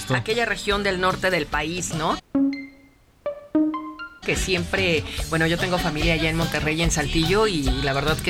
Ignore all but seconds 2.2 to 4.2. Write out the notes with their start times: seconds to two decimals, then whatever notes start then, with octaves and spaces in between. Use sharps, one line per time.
2.35 C#4
2.53 C7
3.26 D5
3.55 D#4
3.74 C6
3.99 F6